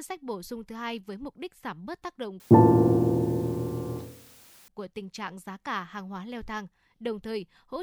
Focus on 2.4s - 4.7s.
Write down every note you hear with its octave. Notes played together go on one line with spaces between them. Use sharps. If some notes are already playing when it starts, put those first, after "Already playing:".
E1 A1 A#2 A5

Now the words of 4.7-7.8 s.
của tình trạng giá cả hàng hóa leo thang, đồng thời hỗ